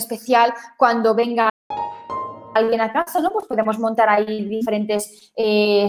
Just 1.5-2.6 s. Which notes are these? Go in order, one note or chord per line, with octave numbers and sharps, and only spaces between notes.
G#5
A#5
C6